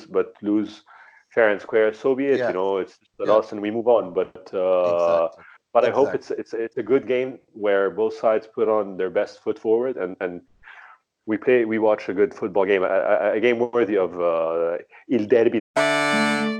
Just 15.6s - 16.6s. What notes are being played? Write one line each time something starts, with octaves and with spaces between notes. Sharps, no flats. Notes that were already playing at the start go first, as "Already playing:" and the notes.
D3 D5 E5
A3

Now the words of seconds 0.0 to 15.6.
but lose fair and square, so be it. Yeah. You know, it's the yeah. loss and we move on. But uh, exactly. but I hope it's it's it's a good game where both sides put on their best foot forward and and we play, we watch a good football game, a, a game worthy of uh, Il Derby